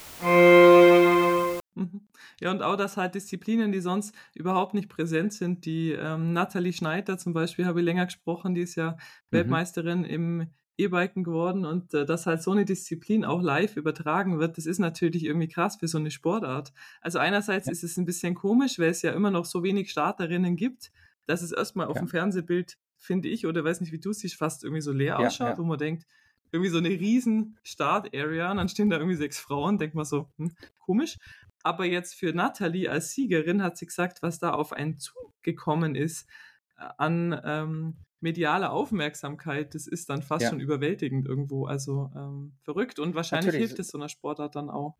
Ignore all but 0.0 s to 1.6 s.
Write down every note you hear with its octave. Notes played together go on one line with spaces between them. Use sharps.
F3 C5